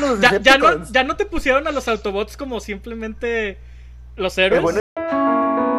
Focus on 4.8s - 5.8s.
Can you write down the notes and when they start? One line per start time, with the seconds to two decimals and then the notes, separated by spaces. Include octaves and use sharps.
4.97 E4
5.12 C#4
5.27 A#3
5.42 A#3
5.57 B3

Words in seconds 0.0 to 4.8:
los ya, ya no, Decepticons. ya no te pusieron a los Autobots como simplemente los El héroes. bueno